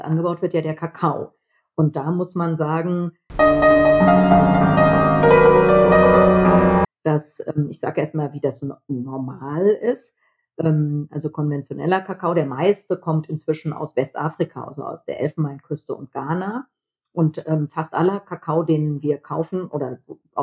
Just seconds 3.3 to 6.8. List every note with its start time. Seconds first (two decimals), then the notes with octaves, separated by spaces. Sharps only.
3.39 D3 D#5
3.62 D#5
3.70 D3
3.85 D#5
4.00 F#2
4.08 F5
4.31 G#1 F5
4.54 F5
4.61 G#1
4.77 D#5
4.93 G#1
5.23 F#3 A#4
5.31 B4
5.37 A#4
5.45 B4
5.54 F#3
5.69 D5
5.84 F2
5.92 D#5
6.03 B4
6.14 F#3 D5
6.45 F2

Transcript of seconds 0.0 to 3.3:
Angebaut wird ja der Kakao. Und da muss man sagen,